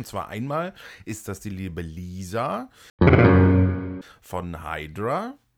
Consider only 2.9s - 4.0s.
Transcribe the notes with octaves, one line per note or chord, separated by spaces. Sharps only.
F2
C3
B2
A#2
F#2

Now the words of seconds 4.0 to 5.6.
von Hydra.